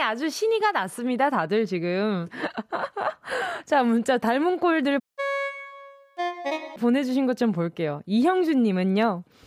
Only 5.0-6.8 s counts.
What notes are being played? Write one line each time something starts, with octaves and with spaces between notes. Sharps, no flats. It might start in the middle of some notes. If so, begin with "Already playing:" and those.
C#5
F4
C#4
D#4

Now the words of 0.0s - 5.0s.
아주 신이가 났습니다. 다들 지금. 자, 문자 닮은 꼴들